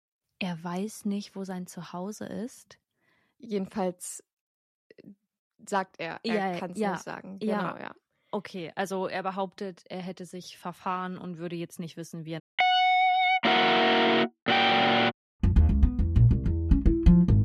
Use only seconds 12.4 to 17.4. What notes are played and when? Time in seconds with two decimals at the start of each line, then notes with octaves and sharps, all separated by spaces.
12.60 F#5
13.45 A#3 D4 E4 F#4 A#4 F#5
14.48 A#2 F#4 G5
15.43 F2
15.56 D#2
15.69 C#2
15.83 B3
15.99 E2
16.16 A#1
16.31 C2
16.46 E2
16.71 C#4
16.86 E4
17.06 F3
17.28 G#1